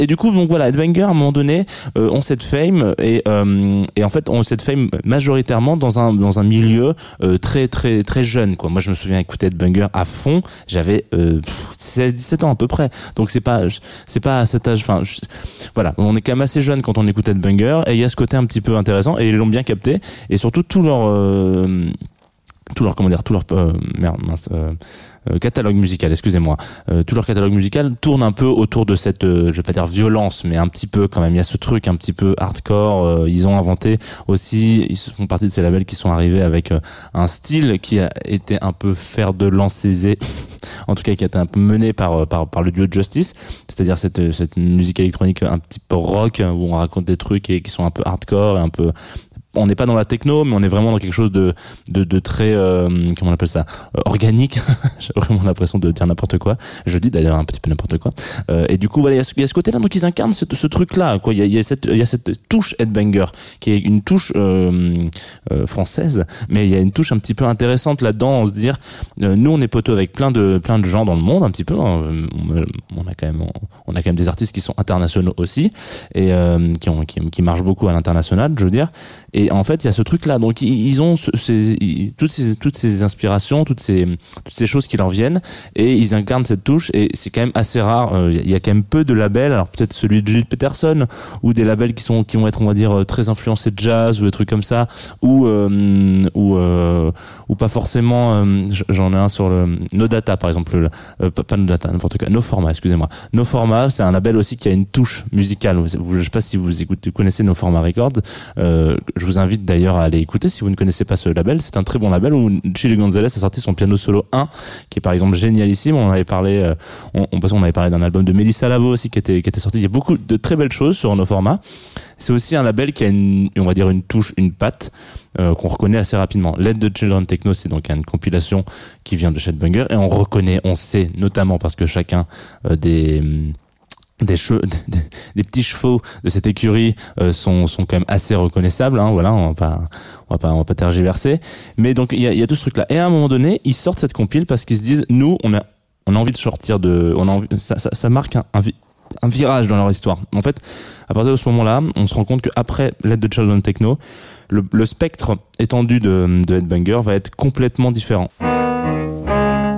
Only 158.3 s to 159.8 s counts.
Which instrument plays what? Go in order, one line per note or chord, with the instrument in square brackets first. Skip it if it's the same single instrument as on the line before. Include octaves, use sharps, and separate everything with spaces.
[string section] D#2 D#3 [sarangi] B3
[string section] D#2 D#3
[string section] C#2 C#3 [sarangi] G#3